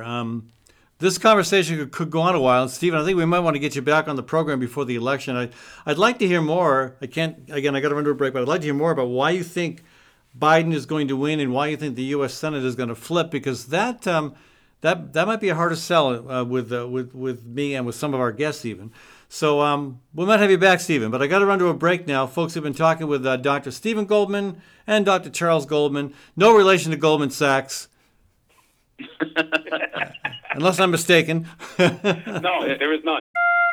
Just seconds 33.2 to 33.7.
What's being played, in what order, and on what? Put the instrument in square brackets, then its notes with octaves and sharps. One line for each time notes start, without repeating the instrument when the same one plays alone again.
[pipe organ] F5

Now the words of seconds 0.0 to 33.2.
Um, this conversation could, could go on a while, and Stephen, I think we might want to get you back on the program before the election. I, I'd like to hear more. I can't again. I got to run to a break, but I'd like to hear more about why you think Biden is going to win and why you think the U.S. Senate is going to flip, because that um, that that might be a harder sell uh, with uh, with with me and with some of our guests even. So um, we might have you back, Stephen. But I got to run to a break now. Folks have been talking with uh, Dr. Stephen Goldman and Dr. Charles Goldman. No relation to Goldman Sachs unless I'm mistaken. No, there is none.